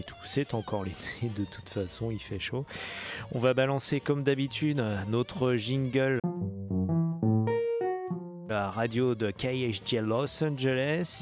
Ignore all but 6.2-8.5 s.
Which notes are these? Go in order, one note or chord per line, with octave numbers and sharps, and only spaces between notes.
F3
G2
F#2
E3
A2
A#4
F#4
F3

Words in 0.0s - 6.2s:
tout, c'est encore l'été, de toute façon, il fait chaud. On va balancer comme d'habitude notre jingle